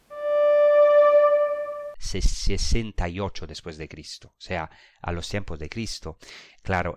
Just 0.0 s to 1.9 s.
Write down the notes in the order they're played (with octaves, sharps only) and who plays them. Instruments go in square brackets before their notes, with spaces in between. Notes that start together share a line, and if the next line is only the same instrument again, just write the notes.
[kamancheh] D5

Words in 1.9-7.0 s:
68 después de Cristo, o sea, a los tiempos de Cristo. Claro,